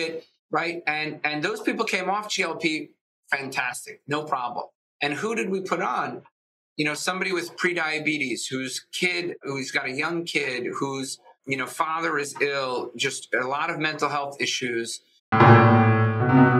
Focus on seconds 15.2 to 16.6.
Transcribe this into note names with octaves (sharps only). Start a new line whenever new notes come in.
A2
A#2
A2
B2
C3
B2